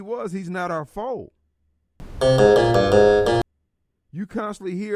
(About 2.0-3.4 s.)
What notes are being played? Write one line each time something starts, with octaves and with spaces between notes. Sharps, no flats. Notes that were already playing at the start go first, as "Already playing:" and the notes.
C3
G#2
A#2
G2
G#2
A#2